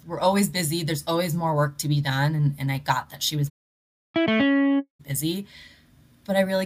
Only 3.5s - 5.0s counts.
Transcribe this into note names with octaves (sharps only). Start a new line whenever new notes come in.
E4
A3
C#4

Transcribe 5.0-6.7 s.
busy but i really